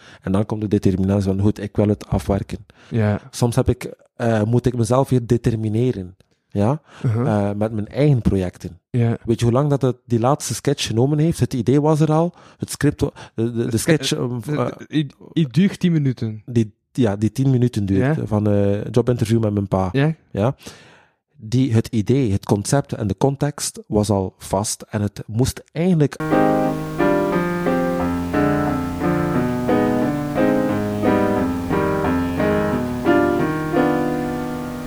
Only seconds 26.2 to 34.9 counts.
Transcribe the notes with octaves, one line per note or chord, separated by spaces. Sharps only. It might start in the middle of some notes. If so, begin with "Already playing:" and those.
Already playing: D#3
G#3 C4 D#4 G4
D#3
G3 D4 F4
F3
C4 G4
F2
D3 G#3
F2
D3 F3
B2
G#3 B3 D#4
D3
G#3 C4 D#4
G#2
G3 B3 D#4
F2
D#3 G3
F2
D#3 G#3
B2
G3 D4 F4
D#3
B3 D4 F4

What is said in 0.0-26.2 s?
En dan komt de determinatie van, goed, ik wil het afwerken. Ja. Soms heb ik, eh, moet ik mezelf weer determineren. Ja, Uh-huh. Eh, met mijn eigen projecten. ja. Weet je hoe lang dat het, die laatste sketch genomen heeft? Het idee was er al, het script, de, de, de sketch, eh, eh, Het het duurt 10 minuten. die, ja, die tien minuten duurt, Ja. van eh jobinterview met mijn pa. Ja? Ja. Die, het idee, het concept en de context was al vast en het moest eigenlijk